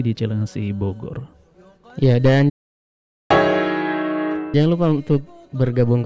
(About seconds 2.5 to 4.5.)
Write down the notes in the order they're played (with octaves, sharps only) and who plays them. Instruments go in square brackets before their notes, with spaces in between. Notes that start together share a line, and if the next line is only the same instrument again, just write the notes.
[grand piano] D#3 F#3 D#4 E4 G#4 C#5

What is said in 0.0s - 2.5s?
di Cilengsi Bogor ya dan